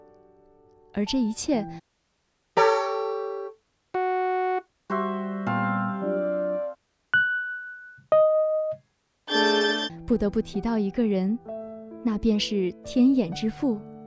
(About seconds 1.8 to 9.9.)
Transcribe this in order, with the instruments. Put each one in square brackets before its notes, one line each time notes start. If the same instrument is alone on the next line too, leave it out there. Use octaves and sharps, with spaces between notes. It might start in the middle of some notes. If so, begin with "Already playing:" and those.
[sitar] G4 A4 C#5
[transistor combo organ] F#4
[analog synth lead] G3 [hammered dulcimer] F#4 C5 E5
[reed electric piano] A#2 B3 [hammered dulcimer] C4 F5 A5
[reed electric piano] F#3 D4 F4 [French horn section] D5
[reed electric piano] F#6
D#5
[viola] A3 D4 [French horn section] G#4 [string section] G6 A6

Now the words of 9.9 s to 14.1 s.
不得不提到一个人，那便是天眼之父